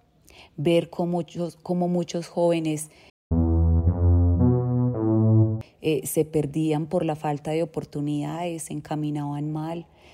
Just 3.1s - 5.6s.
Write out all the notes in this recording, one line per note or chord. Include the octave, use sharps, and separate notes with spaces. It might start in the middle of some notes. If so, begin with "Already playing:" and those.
E2
F2
B2
A2